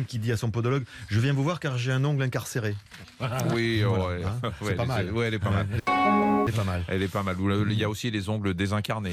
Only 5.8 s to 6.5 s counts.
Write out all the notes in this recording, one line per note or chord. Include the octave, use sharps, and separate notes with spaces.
C#4 F#4
G#3
C#4